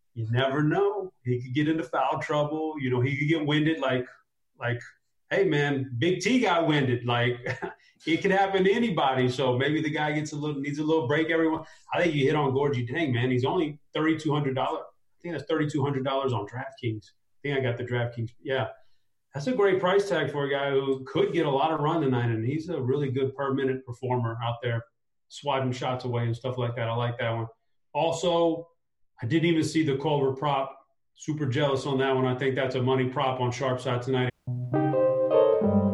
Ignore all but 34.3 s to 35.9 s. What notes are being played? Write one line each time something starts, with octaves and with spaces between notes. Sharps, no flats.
B2
C#3 D#4 G4
C5
A4 A#4 C5 C#5 D#5
G2 G3 G#3